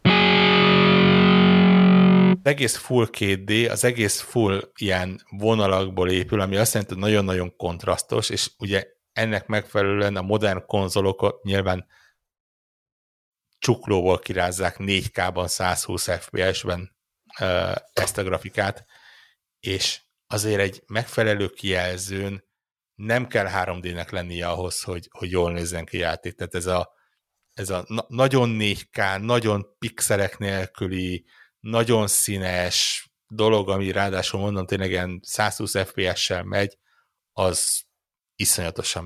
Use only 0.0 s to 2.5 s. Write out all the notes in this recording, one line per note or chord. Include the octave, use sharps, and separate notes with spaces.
F#3 G#4